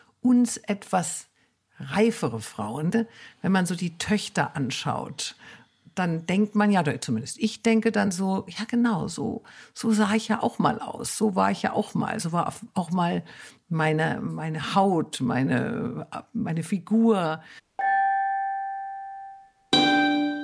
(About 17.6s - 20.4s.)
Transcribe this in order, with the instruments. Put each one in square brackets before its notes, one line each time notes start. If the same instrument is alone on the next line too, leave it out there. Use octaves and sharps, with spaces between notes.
[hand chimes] G5 A6
[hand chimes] D4 [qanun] G5